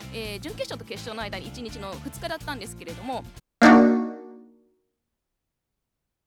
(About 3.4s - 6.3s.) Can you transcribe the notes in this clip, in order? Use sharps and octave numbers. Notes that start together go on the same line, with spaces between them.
A#3 D4 D#4 F#4